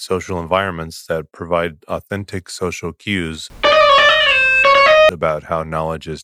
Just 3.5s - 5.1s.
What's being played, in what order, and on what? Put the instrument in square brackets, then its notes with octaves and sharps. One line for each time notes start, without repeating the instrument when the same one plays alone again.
[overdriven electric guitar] D5
D#5
D5
C#5
D5
D#5
D5
C#5
C5
C#5
C#5
D#5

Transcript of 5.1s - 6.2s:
about how knowledge is